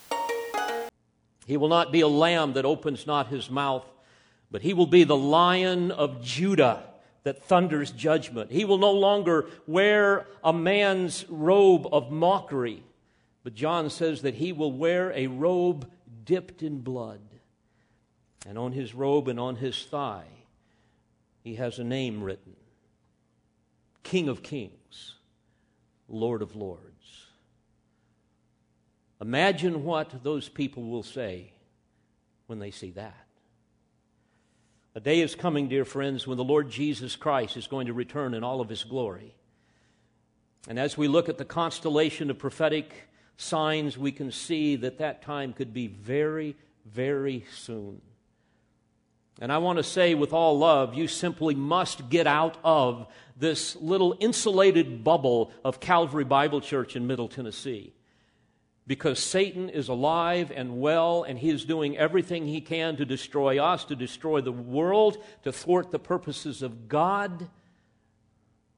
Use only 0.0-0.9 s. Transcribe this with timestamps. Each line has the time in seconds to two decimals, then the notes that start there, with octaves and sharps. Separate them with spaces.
0.11 C#5 A#5
0.29 A#4
0.54 G#4 F#5
0.68 A#3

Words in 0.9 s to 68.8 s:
He will not be a lamb that opens not his mouth but he will be the lion of Judah that thunders judgment. He will no longer wear a man's robe of mockery, but John says that he will wear a robe dipped in blood. And on his robe and on his thigh, he has a name written King of Kings, Lord of Lords. Imagine what those people will say when they see that. A day is coming, dear friends, when the Lord Jesus Christ is going to return in all of his glory. And as we look at the constellation of prophetic signs, we can see that that time could be very, very soon. And I want to say with all love, you simply must get out of this little insulated bubble of Calvary Bible Church in Middle Tennessee because Satan is alive and well, and he is doing everything he can to destroy us, to destroy the world, to thwart the purposes of God.